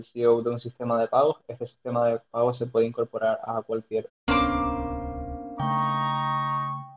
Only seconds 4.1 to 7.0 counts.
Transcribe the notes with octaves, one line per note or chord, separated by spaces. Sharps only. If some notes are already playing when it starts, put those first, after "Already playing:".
D1 C2 A#3 B3 C#4 D4 C5 D6
C#3 A3 D#4 G5 A#5 C#6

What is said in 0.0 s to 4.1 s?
CEO de un sistema de pagos. Este sistema de pagos se puede incorporar a cualquier